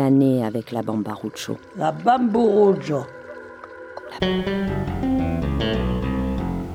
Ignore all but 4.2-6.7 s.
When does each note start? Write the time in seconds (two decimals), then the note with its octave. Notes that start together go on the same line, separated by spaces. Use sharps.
4.22 F#3
4.47 G3
4.67 F#1
4.87 F1
5.03 C4
5.19 E2
5.42 C#2
5.60 A2
5.73 B1
6.02 C2
6.38 F1